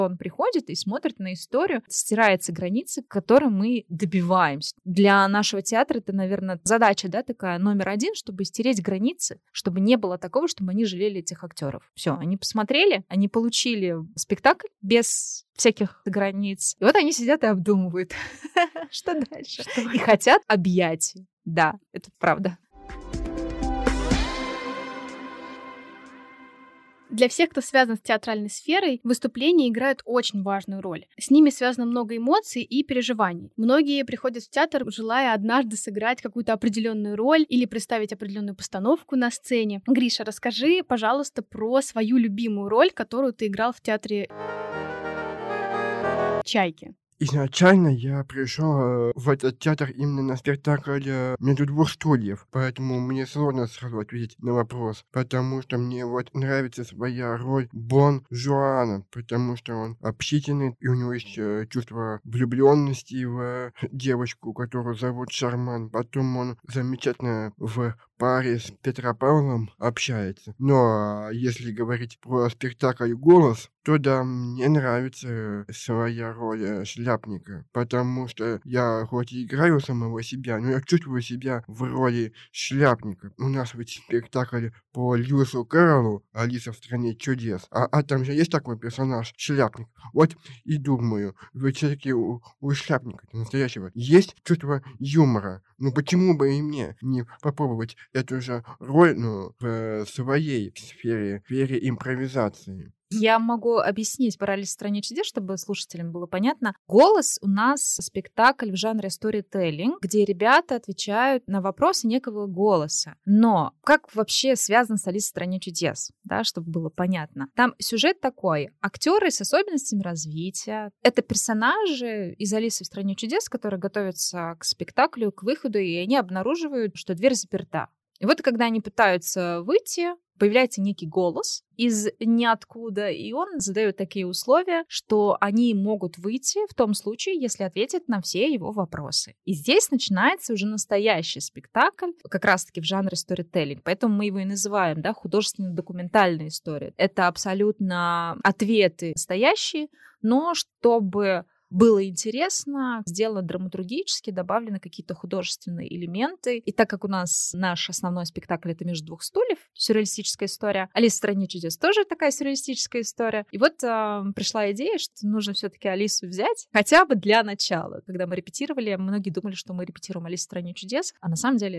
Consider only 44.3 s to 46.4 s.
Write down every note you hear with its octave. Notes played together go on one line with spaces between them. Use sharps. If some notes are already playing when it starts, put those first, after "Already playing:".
Already playing: G#2 D#3 G#3
A4
A#4
A4
D#2 D#3 G3 A#4
B4
A#4
A#4
A4
A#2 G3 A#3 A4
G#4
G4
G#4
E2 B2 G#3 G4
F#4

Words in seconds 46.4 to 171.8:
«Чайки». Изначально я пришел э, в этот театр именно на спектакль э, «Между двух стульев», поэтому мне сложно сразу ответить на вопрос, потому что мне вот нравится своя роль Бон Жуана, потому что он общительный, и у него есть э, чувство влюбленности в девочку, которую зовут Шарман. Потом он замечательно в паре с Петропавлом общается. Но если говорить про спектакль «Голос», то да, мне нравится своя роль шляпника, потому что я хоть и играю самого себя, но я чувствую себя в роли шляпника. У нас ведь спектакль по Льюису Кэрролу «Алиса в стране чудес», а, а там же есть такой персонаж, шляпник. Вот и думаю, ведь все-таки у, у шляпника настоящего есть чувство юмора. Ну почему бы и мне не попробовать эту же роль ну, в своей сфере, сфере импровизации? Я могу объяснить в стране чудес, чтобы слушателям было понятно. Голос у нас спектакль в жанре storytelling, где ребята отвечают на вопросы некого голоса. Но как вообще связан с Алисой в стране чудес, да, чтобы было понятно? Там сюжет такой. Актеры с особенностями развития. Это персонажи из Алисы в стране чудес, которые готовятся к спектаклю, к выходу, и они обнаруживают, что дверь заперта. И вот когда они пытаются выйти, появляется некий голос из ниоткуда, и он задает такие условия, что они могут выйти в том случае, если ответят на все его вопросы. И здесь начинается уже настоящий спектакль, как раз-таки в жанре сторителлинг, поэтому мы его и называем, да, художественно-документальная история. Это абсолютно ответы настоящие, но чтобы было интересно, сделано драматургически, добавлены какие-то художественные элементы. И так как у нас наш основной спектакль это «Между двух стульев», сюрреалистическая история, Алиса в стране чудес тоже такая сюрреалистическая история. И вот э, пришла идея, что нужно все-таки Алису взять, хотя бы для начала. Когда мы репетировали, многие думали, что мы репетируем Алису в стране чудес, а на самом деле